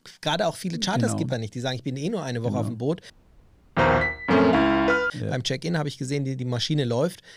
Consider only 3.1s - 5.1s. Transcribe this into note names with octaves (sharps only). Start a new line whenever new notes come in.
A#1 D#2 B2 C5 A#5
B6
F#2 A#2 F3 A3 C4 C#4
C#2 E4 F5
B4 F6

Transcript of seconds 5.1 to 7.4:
Ja. Beim Check-in habe ich gesehen, die, die Maschine läuft.